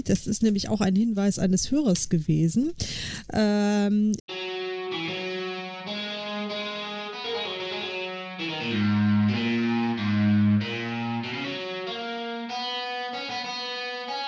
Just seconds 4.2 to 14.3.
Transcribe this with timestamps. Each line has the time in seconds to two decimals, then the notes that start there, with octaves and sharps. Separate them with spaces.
4.29 F#3
4.92 E3
5.08 F#3
5.87 G#3
6.50 G#3
7.13 B3
7.24 A#3
7.34 G#3
7.45 F#3
7.60 F#3
7.71 G#3
7.81 F#3
8.40 E3
8.50 D#3
8.61 A#2
8.72 G#2
9.28 B2
9.34 A#2
9.98 G#2
10.61 A#2
11.24 B2
11.34 C#3
11.45 F#3
11.87 A#3
12.50 B3
13.13 C#4
13.29 B3
13.44 B3
14.08 C#4